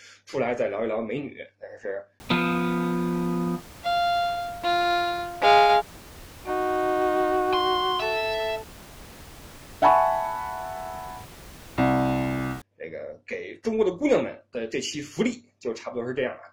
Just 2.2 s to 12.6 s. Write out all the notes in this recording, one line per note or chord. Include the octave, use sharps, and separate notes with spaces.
F3 B3
F5
F4
G#3 F5
D#4 F#4
C6
A4 E5
E5 F#5 G#5 A5 B5 C#6
C2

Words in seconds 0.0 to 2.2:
出来再聊一聊美女。但是